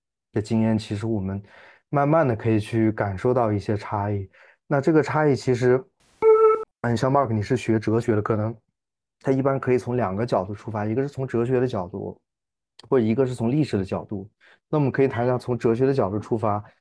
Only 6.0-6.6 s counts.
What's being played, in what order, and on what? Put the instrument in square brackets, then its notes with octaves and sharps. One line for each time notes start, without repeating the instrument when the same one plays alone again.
[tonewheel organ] A4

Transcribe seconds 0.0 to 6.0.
的经验，其实我们慢慢的可以去感受到一些差异。那这个差异其实，